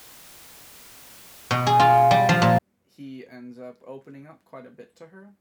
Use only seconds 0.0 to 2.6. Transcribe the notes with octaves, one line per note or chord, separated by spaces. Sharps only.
B2
G#4
F4
G3
F3
A#2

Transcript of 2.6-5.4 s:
he ends up opening up quite a bit to her.